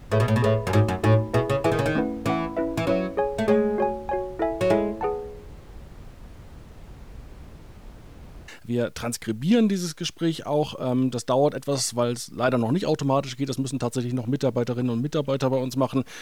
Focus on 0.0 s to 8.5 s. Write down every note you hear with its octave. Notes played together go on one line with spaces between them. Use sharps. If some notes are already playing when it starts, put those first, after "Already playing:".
A2 G#4 B4 E5
B2
A2
B2
A2 G#4 B4 E5
F#2
G#2 A3 D#4 F#4 C#5 G#5
F#2
A2 A3 D#4 F#4 C#5 G#5
B2 E4 G#4 B4 E5 G#5
C#3
E3 E4 G#4 B4 E5 G#5
D#3
C#3
D#3
A3 C#4 E4 B4 F#5
E3 A3 C#4 E4 B4 F#5
C#4 E4 B4 E5
E3
F#3 C#4 E4 B4 E5
G#4 C#5 G#5
A3
G#3 G#4 C#5 G#5
F#4 C#5 G#5
F#4 C#5 G#5
E4 A4 E5 G#5
F#3
G#3 E4 A4 E5 G#5
G#4 B4 F#5 A5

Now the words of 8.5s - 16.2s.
Wir transkribieren dieses Gespräch auch. Ähm, das dauert etwas, weil es leider noch nicht automatisch geht. Das müssen tatsächlich noch Mitarbeiterinnen und Mitarbeiter bei uns machen.